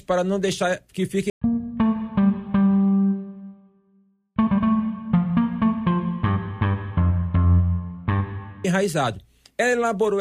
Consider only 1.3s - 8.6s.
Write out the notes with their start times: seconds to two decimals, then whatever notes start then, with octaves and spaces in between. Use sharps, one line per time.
1.44 A#3
1.80 A3
2.17 G3
2.54 G3
4.39 A3
4.51 G3
4.63 A3
5.13 F3
5.37 A#3
5.62 A3
5.87 F3
6.23 G2
6.61 G2
6.97 F2
7.34 F2
8.08 G2